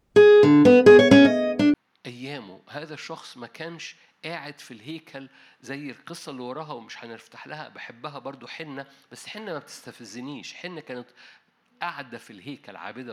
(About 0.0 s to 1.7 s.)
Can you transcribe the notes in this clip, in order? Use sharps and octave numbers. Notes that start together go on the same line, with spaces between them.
G#4
D3
B3
G#4
C#5
C#4
D#5
D4